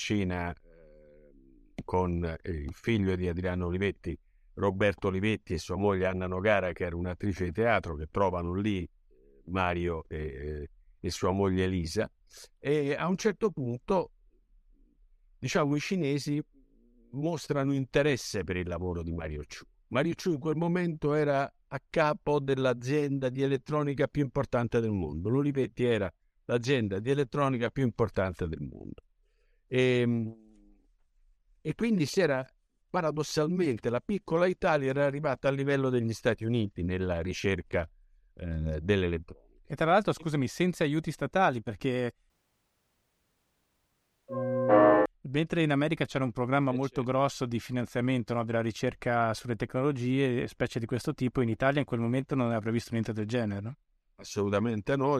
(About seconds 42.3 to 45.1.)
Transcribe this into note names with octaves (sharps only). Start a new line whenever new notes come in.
B2 C5
D2 G#2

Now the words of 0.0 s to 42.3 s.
Cina eh, con il figlio di Adriano Olivetti, Roberto Olivetti e sua moglie Anna Nogara, che era un'attrice di teatro, che trovano lì Mario e, e sua moglie Elisa. E a un certo punto, diciamo, i cinesi mostrano interesse per il lavoro di Mario Chu. Mario Chu in quel momento era a capo dell'azienda di elettronica più importante del mondo. L'Olivetti era l'azienda di elettronica più importante del mondo. E, ehm, e quindi si era paradossalmente la piccola Italia era arrivata a livello degli Stati Uniti nella ricerca eh, dell'elettronica. E tra l'altro, scusami, senza aiuti statali, perché